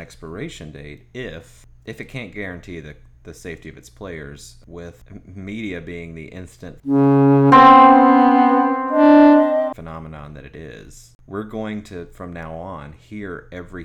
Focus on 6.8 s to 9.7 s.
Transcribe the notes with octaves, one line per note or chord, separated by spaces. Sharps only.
C#3 C#4
B3 C4
D4 D#5